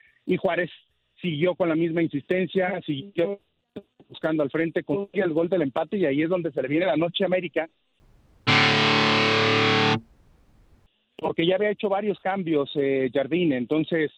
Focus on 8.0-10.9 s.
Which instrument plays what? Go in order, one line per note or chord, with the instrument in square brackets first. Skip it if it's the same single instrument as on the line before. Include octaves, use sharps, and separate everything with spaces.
[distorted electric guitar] A2 D3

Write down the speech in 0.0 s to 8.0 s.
y Juárez siguió con la misma insistencia, siguió buscando al frente, con el gol del empate y ahí es donde se le viene la noche a América,